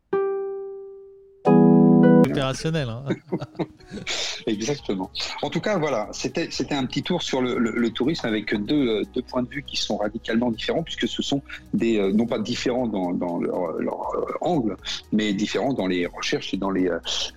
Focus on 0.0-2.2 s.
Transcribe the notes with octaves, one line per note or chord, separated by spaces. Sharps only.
G4
E3 G3 B3 E4 G#4
B4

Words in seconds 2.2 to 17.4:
opérationnel. Hein. Exactement. En tout cas, voilà, c'était c'était un petit tour sur le, le, le, tourisme avec deux, deux points de vue qui sont radicalement différents puisque ce sont des euh, non pas différents dans, dans leur, leur, euh, angle, mais différents dans les recherches et dans les euh,